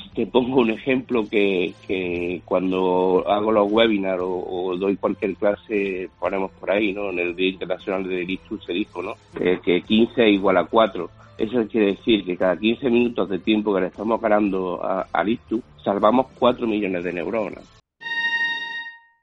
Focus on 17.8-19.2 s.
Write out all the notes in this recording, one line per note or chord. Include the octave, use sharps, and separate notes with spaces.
A#5 A#6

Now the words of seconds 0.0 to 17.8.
te pongo un ejemplo que, que cuando hago los webinars o, doy cualquier clase, ponemos por ahí, ¿no? En el Día Internacional de ISTU se dijo, ¿no? Que, 15 es igual a 4. Eso quiere decir que cada 15 minutos de tiempo que le estamos ganando al ISTU, salvamos 4 millones de neuronas.